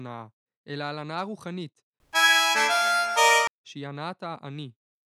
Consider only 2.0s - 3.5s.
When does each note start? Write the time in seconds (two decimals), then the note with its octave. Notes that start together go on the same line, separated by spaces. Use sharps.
2.15 E4 G#5
2.56 A3 D4
2.69 F5
3.17 A#4 D5 D#5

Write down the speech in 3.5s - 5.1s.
שהיא הנאת האני.